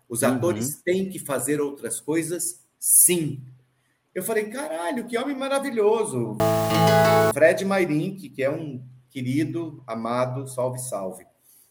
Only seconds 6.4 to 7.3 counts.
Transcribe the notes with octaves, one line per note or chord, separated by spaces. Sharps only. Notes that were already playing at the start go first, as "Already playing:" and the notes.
Already playing: A2 E3
A2 E3
G#4 B4
F#4 A4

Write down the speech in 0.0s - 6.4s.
Os uhum. atores têm que fazer outras coisas sim. Eu falei, caralho, que homem maravilhoso.